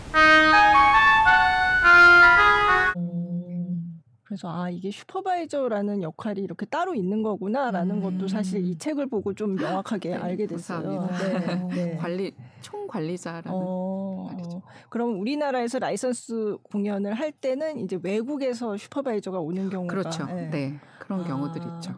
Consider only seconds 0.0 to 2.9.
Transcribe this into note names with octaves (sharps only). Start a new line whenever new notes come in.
D#4
G#5
C#6
A5
F#5
F4
B5
G#4
F#4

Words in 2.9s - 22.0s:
음. 그래서 아 이게 슈퍼바이저라는 역할이 이렇게 따로 있는 거구나라는 음. 것도 사실 이 책을 보고 좀 명확하게 네, 알게 됐어요. 네, 네. 관리 총 관리자라는 어, 말이죠. 그럼 우리나라에서 라이선스 공연을 할 때는 이제 외국에서 슈퍼바이저가 오는 경우가 그렇죠. 네, 네. 그런 아, 경우들이 있죠.